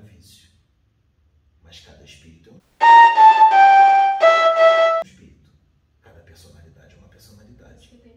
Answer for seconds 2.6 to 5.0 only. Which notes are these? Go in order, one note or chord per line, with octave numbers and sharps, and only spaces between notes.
A#5
A5
G5
E5
E5